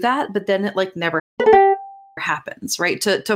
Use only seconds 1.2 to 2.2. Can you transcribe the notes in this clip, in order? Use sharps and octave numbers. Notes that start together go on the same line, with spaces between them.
B4
A4
G4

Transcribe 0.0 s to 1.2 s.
that, but then it like never